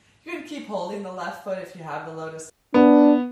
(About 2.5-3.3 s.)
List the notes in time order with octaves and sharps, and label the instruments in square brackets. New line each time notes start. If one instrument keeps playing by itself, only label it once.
[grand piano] B3 [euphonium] D4